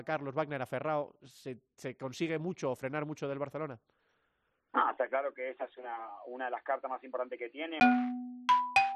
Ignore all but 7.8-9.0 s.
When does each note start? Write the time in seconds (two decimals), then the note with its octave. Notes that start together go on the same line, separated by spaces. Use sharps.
7.81 B3
8.49 B5
8.76 G5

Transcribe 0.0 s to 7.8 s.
Carlos Wagner, a Ferrao, se, se, consigue mucho o frenar mucho del Barcelona? Ah, está claro que esa es una, una de las cartas más importantes que tiene